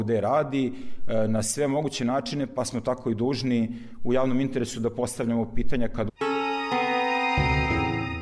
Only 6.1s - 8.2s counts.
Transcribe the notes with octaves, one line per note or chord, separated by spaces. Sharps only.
C#4 A4 A#5 D#6
B3 C4
C#2 B2 D3
E2 A2 C#3